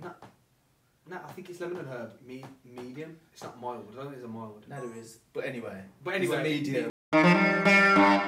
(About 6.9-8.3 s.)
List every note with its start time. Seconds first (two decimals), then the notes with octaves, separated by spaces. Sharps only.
7.13 D#3
7.24 F3
7.34 G3
7.65 G3
7.96 G2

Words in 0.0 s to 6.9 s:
No, no, I think it's lemon and herb. Me, medium. It's not mild. I don't think it's a mild. No, there is. But anyway, But it's anyway, a medium.